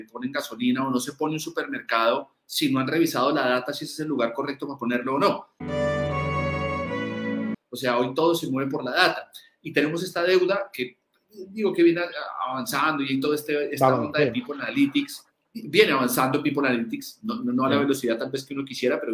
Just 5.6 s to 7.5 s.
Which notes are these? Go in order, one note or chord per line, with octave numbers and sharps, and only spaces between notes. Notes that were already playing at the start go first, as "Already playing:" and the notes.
Already playing: E2 D3 G3 B3
D5
C#5
A2 E3 G3 C#4 B4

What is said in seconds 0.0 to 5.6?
ponen gasolina o no se pone un supermercado si no han revisado la data, si ese es el lugar correcto para ponerlo o no.